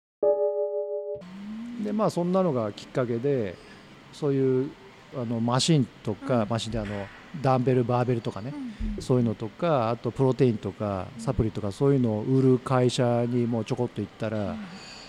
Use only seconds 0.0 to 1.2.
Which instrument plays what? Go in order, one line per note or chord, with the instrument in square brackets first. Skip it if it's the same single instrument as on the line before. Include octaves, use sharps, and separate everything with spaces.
[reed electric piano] G#4 D5